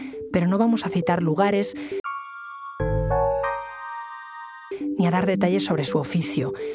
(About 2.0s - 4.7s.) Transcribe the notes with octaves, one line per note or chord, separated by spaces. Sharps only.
C#6 D6 F6
G#1 A2 D#3 A4 C5 G#6
A#4 C#5 F#5 G#5 A5
A#5 C6 D6 D#6 G6 A#6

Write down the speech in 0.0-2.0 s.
pero no vamos a citar lugares